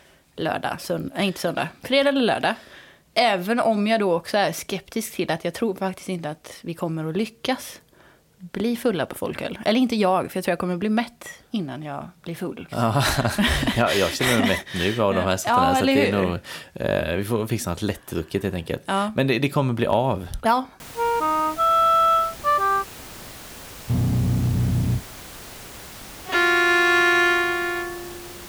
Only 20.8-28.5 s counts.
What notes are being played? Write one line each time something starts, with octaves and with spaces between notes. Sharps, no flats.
A#4
D#4
E5
D5
G4
A#1 F#2 B2
F4 F#4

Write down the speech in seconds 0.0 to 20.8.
lördag. Nej, inte söndag. Fredag eller lördag. Även om jag då också är skeptisk till att jag tror faktiskt inte att vi kommer att lyckas bli fulla på folköl. Eller inte jag, för jag tror jag kommer bli mätt innan jag blir full. Ja, ja, jag känner mig mätt nu av de här sorterna. Ja, så det är nog, eh, vi får fixa något lättdrucket helt enkelt. Ja. Men det, det kommer bli av. Ja,